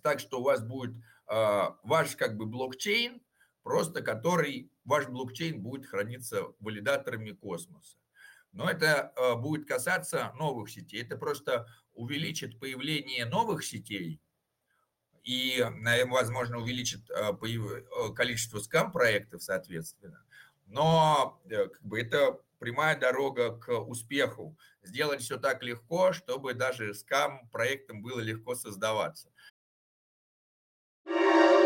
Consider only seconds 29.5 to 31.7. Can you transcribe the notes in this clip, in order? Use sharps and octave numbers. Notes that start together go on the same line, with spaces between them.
E4 F4 G4 C#5 D5 A#5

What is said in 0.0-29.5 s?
так, что у вас будет ваш как бы блокчейн, просто который, ваш блокчейн будет храниться валидаторами космоса. Но это будет касаться новых сетей. Это просто увеличит появление новых сетей и, возможно, увеличит количество скам-проектов, соответственно но э, как бы, это прямая дорога к успеху. Сделать все так легко, чтобы даже скам проектам было легко создаваться.